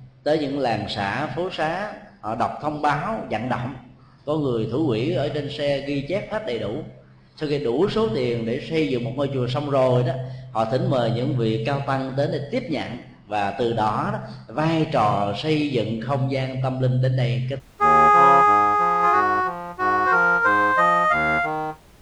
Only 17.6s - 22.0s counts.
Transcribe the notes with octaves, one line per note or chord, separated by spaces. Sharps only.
D#2 G#4
C#3 F3
G#2
F3
F4
G#2 F#4
F3
G#2 F#4
C5
F3 A#4
G#2 C5
F3 D#5
D#2 F5
D#3